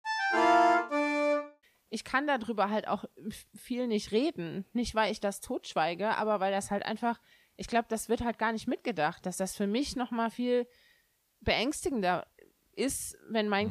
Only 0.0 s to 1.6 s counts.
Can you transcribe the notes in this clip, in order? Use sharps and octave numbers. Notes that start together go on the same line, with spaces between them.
A5
G5
A#3 E4 F4 A4 F5
D4 D5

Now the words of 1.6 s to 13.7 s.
ich kann darüber halt auch viel nicht reden, nicht weil ich das totschweige, aber weil das halt einfach, ich glaube, das wird halt gar nicht mitgedacht, dass das für mich noch mal viel beängstigender ist, wenn mein mhm.